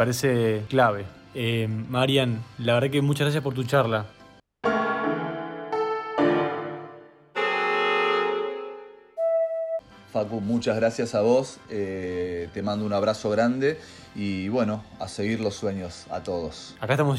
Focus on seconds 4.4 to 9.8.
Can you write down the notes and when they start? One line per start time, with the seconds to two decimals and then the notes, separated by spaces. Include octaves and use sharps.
4.64 C#2 A3 A#3 C#6 F6
5.03 D3 E3
5.72 A4
6.18 A1 D3 D#3 F4 D5
7.36 F#3 A#3 C4 G#4 A4
9.17 E5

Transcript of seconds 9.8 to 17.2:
Facu, muchas gracias a vos. Eh, te mando un abrazo grande y bueno, a seguir los sueños a todos. Acá estamos